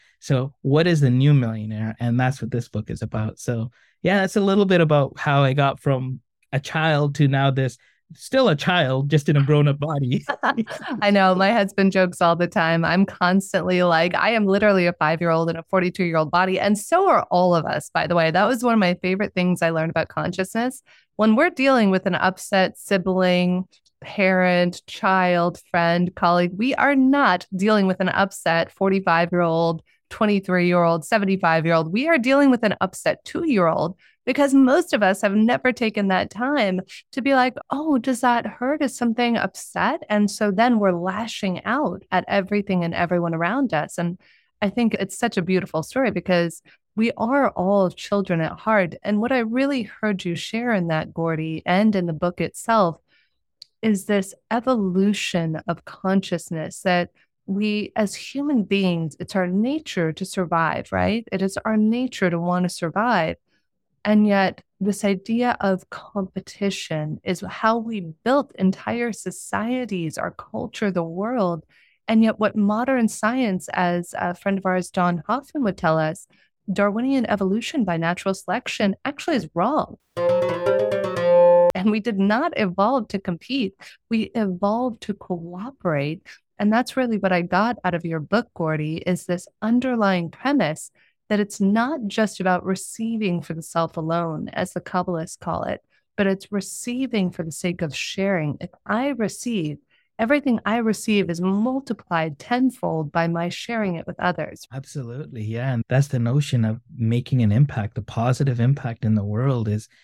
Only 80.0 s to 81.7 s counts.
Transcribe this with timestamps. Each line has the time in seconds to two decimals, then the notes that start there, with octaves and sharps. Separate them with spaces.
80.17 F3
80.29 F#3
80.42 F#3
80.49 E3
80.54 F3
80.66 G3
80.79 G#3
80.92 G3
81.04 F#3
81.16 F3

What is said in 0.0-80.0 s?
So what is the new millionaire? And that's what this book is about. So yeah, that's a little bit about how I got from a child to now this still a child, just in a grown up body. I know my husband jokes all the time. I'm constantly like, I am literally a five year old in a 42 year old body. And so are all of us, by the way. That was one of my favorite things I learned about consciousness. When we're dealing with an upset sibling, parent, child, friend, colleague, we are not dealing with an upset 45 year old 23 year old, 75 year old. We are dealing with an upset two year old because most of us have never taken that time to be like, oh, does that hurt? Is something upset? And so then we're lashing out at everything and everyone around us. And I think it's such a beautiful story because we are all children at heart. And what I really heard you share in that, Gordy, and in the book itself, is this evolution of consciousness that we as human beings, it's our nature to survive, right? It is our nature to want to survive. And yet, this idea of competition is how we built entire societies, our culture, the world. And yet, what modern science, as a friend of ours, Don Hoffman, would tell us, Darwinian evolution by natural selection actually is wrong.